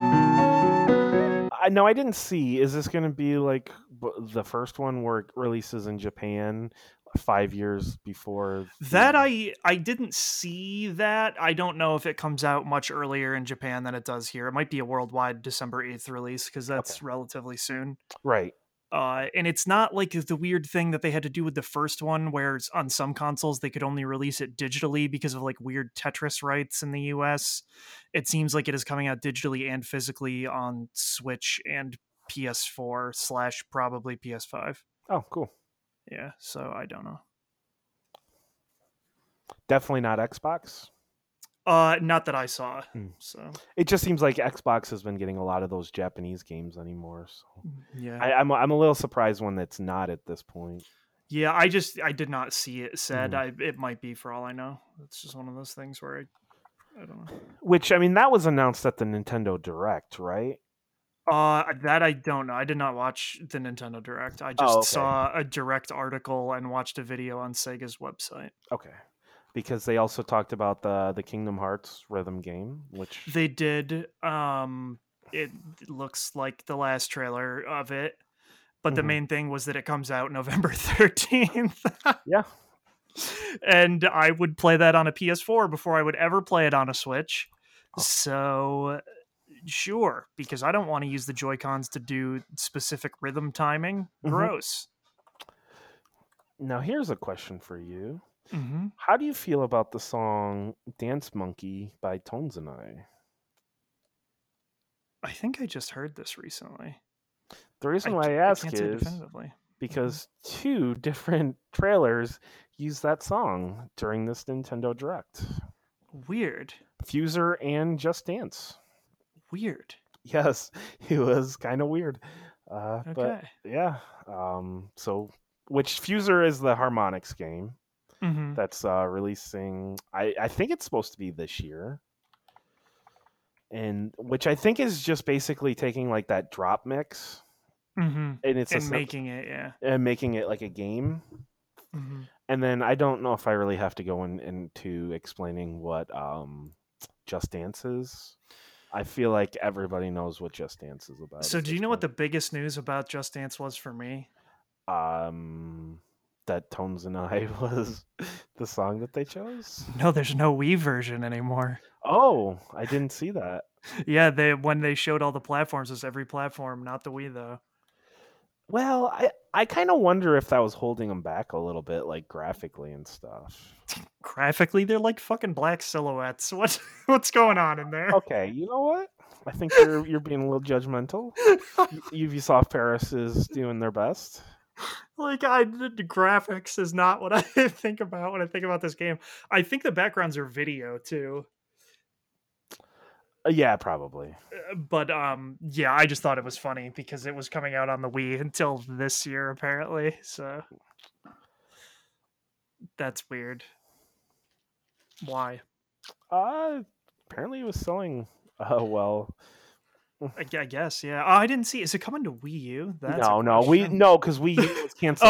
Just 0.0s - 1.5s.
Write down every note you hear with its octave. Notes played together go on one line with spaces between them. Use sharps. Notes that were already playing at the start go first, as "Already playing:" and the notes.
Already playing: B2 F#3 A5
D#3
C#4
F#3
B3 B4
F#3 C#5
D#5
C#5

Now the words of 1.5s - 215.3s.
I know I didn't see. Is this going to be like b- the first one where it releases in Japan five years before That the- I I didn't see that. I don't know if it comes out much earlier in Japan than it does here. It might be a worldwide December 8th release because that's Okay. relatively soon. right? Uh, and it's not like the weird thing that they had to do with the first one, where on some consoles they could only release it digitally because of like weird Tetris rights in the US. It seems like it is coming out digitally and physically on Switch and PS4 slash probably PS5. Oh, cool. Yeah, so I don't know. Definitely not Xbox. Uh, not that I saw. Hmm. So It just seems like Xbox has been getting a lot of those Japanese games anymore. So yeah. I, I'm I'm a little surprised when it's not at this point. Yeah, I just I did not see it said. Mhm. I it might be for all I know. It's just one of those things where I I don't know. Which I mean, that was announced at the Nintendo Direct, right? Uh that I don't know. I did not watch the Nintendo Direct. I just Oh, okay. saw a direct article and watched a video on Sega's website. Okay, because they also talked about the the Kingdom Hearts rhythm game, which They did um it looks like the last trailer of it. But the Mhm. main thing was that it comes out November 13th. yeah, and I would play that on a PS4 before I would ever play it on a Switch. Oh. So, sure, because I don't want to use the Joy Cons to do specific rhythm timing. Mhm. Gross. Now here's a question for you: hmm How do you feel about the song "Dance Monkey" by Tones and I? I think I just heard this recently. The reason why I, ca- ask say is because two different trailers use that song during this Nintendo Direct. Weird. Fuser and Just Dance. Weird. Yes, it was kind of weird. Uh, But Okay. yeah, um, so which Fuser is the Harmonix game hmm that's uh, releasing. I, I think it's supposed to be this year, and which I think is just basically taking like that DropMix hmm and it's And making it, yeah. and making it like a game. hmm And then I don't know if I really have to go in, into explaining what um, Just Dance is. I feel like everybody knows what Just Dance is about. So, do you know what the biggest news about Just Dance was for me? um that Tones and I was the song that they chose? No, there's no Wii version anymore. Oh, I didn't see that. Yeah, they when they showed all the platforms, it's every platform, not the Wii though. Well, I I kind of wonder if that was holding them back a little bit, like graphically and stuff. Graphically, they're like fucking black silhouettes. What what's going on in there? Okay, you know what? I think you're you're being a little judgmental. Ubisoft Paris is doing their best. Like I, the, graphics is not what I think about when I think about this game. I think the backgrounds are video too. Uh, yeah, probably. Uh, But um, yeah, I just thought it was funny because it was coming out on the Wii until this year apparently. So that's weird. Why? Uh apparently it was selling Oh well. I, I guess, yeah. Oh, I didn't see. Is it coming to Wii U? That's no, no, we no because Wii U was canceled.